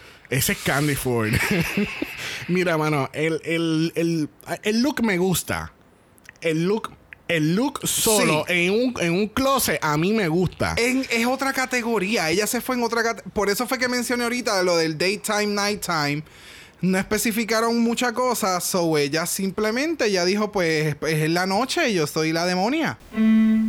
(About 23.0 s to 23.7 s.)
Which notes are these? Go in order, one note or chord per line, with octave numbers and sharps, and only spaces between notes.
A3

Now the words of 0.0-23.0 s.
Ese es Candy Ford. mira, mano, el, el, el, el look me gusta. El look, el look solo Sí. en, un, en un closet a mí me gusta. En- es otra categoría. Ella se fue en otra categoría. Por eso fue que mencioné ahorita lo del daytime, nighttime. No especificaron mucha cosa. So ella simplemente ya dijo: Pues pues, es la noche y yo soy la demonia.